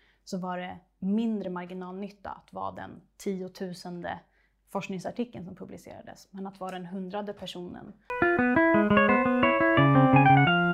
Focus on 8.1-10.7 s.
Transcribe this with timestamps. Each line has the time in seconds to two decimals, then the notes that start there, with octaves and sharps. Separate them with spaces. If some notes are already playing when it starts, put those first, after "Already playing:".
Already playing: B4
8.22 F4
8.39 B3
8.56 E4
8.74 G#3
8.90 G#3
8.97 C#5
9.09 B3 C5
9.25 B3
9.43 E4 C#5
9.60 E4
9.77 C#3 D5
9.95 C4
10.13 C#3 G#5
10.26 C#3 G5
10.37 F#5
10.47 F3 F5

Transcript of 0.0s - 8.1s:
så var det mindre marginalnytta att vara den tiotusende forskningsartikeln som publicerades, men att vara den hundrade personen